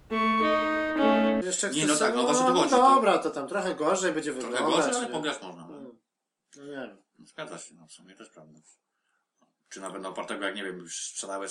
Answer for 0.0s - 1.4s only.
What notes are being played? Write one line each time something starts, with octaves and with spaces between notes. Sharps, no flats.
A3 C#6
D#4
A3 C#4